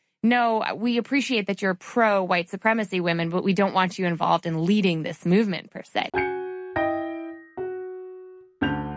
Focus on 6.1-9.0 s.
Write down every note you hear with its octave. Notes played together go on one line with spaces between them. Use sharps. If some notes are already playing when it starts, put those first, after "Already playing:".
F#4 G#5 G6 C#7
E4 D#5 G5 A#6
F#4
D2 D3 G6 F7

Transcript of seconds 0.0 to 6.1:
no, we appreciate that you're pro white supremacy women, but we don't want you involved in leading this movement per se.